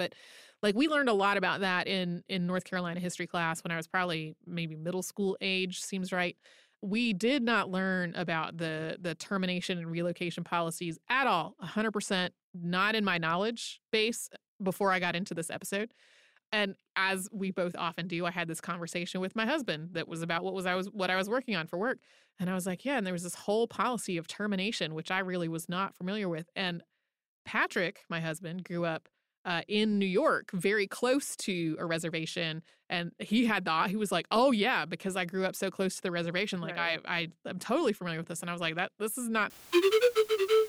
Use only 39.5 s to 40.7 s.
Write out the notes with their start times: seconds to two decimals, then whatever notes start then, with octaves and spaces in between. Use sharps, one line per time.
39.73 F4
39.82 G4
39.92 A4
40.01 B4
40.16 A4
40.29 A4
40.38 G4
40.49 A4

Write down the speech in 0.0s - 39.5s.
But like we learned a lot about that in in North Carolina history class when I was probably maybe middle school age, seems right. We did not learn about the the termination and relocation policies at all. 100% not in my knowledge base before I got into this episode. And as we both often do, I had this conversation with my husband that was about what was I was what I was working on for work. And I was like, yeah, and there was this whole policy of termination, which I really was not familiar with. And Patrick, my husband, grew up uh, in New York, very close to a reservation, and he had the he was like, "Oh yeah," because I grew up so close to the reservation. Like Right. I, I, I'm totally familiar with this, and I was like, "That this is not